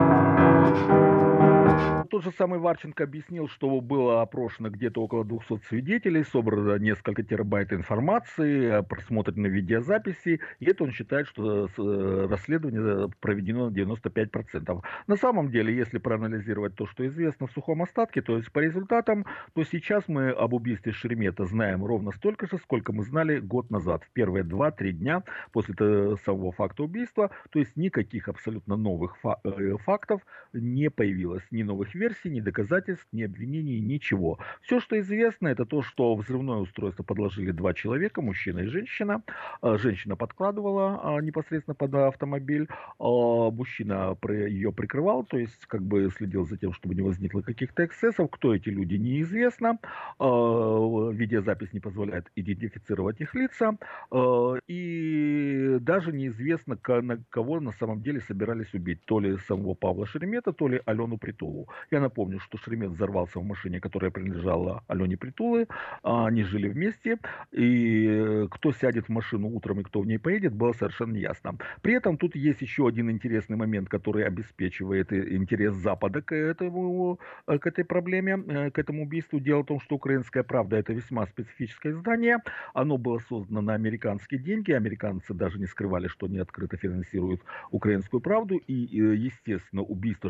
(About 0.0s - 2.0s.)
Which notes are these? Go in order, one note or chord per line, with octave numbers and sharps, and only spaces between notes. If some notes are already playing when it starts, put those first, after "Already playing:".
Already playing: G#1 F#2 C#3 E3
G#1
F#2 C#3 E3
G2
D#3 G3 B3
G2
D#3 G3 B3
D#2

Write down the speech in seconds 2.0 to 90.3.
тот же самый Варченко объяснил, что было опрошено где-то около 200 свидетелей, собрано несколько терабайт информации, э, просмотрены видеозаписи, и это он считает, что э, расследование проведено на 95%. На самом деле, если проанализировать то, что известно в сухом остатке, то есть по результатам, то сейчас мы об убийстве Шеремета знаем ровно столько же, сколько мы знали год назад, в первые 2-3 дня после самого факта убийства, то есть никаких абсолютно новых фактов не появилось появилось ни новых версий, ни доказательств, ни обвинений, ничего. Все, что известно, это то, что взрывное устройство подложили два человека, мужчина и женщина. А, женщина подкладывала а, непосредственно под автомобиль, а, мужчина ее прикрывал, то есть как бы следил за тем, чтобы не возникло каких-то эксцессов. Кто эти люди, неизвестно. Видеозапись не позволяет идентифицировать их лица. И даже неизвестно, кого на самом деле собирались убить. То ли самого Павла Шеремета, то ли Алену Притулу. Я напомню, что Шеремет взорвался в машине, которая принадлежала Алене Притулы. Они жили вместе. И кто сядет в машину утром и кто в ней поедет, было совершенно ясно. При этом тут есть еще один интересный момент, который обеспечивает интерес Запада к, этому, к этой проблеме, э, к этому убийству. Дело в том, что «Украинская правда» это весьма специфическое издание. Оно было создано на американские деньги. Американцы даже не скрывали, что они открыто финансируют «Украинскую правду». И, естественно, убийство